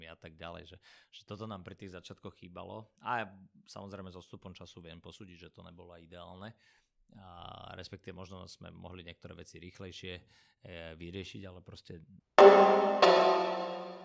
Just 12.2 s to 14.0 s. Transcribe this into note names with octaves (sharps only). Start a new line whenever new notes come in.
G3 G#3 C4
F3 F#3 E4